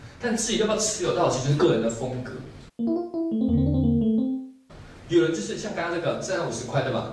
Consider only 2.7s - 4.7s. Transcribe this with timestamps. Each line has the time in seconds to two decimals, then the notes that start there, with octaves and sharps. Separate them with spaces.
2.79 A#3
2.87 E4
2.96 F4
3.14 E4
3.32 A3
3.41 C4
3.48 E2 A#3
3.53 D3 C4
3.66 D4
3.74 C4
3.83 A#3
4.01 A3
4.18 C4